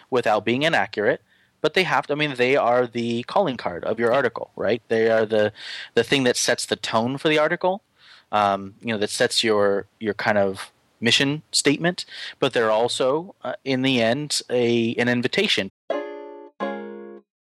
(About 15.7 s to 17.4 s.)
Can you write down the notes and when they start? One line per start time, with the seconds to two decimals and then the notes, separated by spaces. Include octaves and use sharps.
15.90 D4 F4 G#4 C#5 E5
16.60 G#3 C#4 F4 A#4 C#5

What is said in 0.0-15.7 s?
without being inaccurate. But they have to. I mean, they are the calling card of your article, right? They are the the thing that sets the tone for the article. Um, you know, that sets your your kind of mission statement. But they're also, uh, in the end, a an invitation